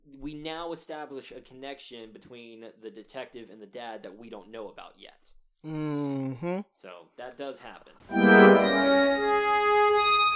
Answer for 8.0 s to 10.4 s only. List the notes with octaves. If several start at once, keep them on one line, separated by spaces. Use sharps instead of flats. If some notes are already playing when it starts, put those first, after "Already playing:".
G3 G#3 A#3 B3 E4 G5
C#4 A#6
G#4
D#6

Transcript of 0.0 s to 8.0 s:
we now establish a connection between the detective and the dad that we don't know about yet. "Hmm." So that does happen.